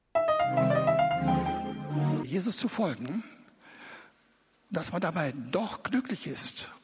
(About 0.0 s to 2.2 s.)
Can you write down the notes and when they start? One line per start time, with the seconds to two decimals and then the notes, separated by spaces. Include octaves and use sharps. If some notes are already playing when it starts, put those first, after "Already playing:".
0.15 E5
0.28 D#5
0.39 C3 D#3 G3 C4 F5
0.57 E5
0.70 D5
0.75 D#5
0.87 E5
0.99 F5
1.10 D#2 D3 F3 G#3 C4 F5
1.28 G5
1.46 G5
1.82 D3 F#3 A#3 D#4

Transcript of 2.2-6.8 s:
Jesus zu folgen, dass man dabei doch glücklich ist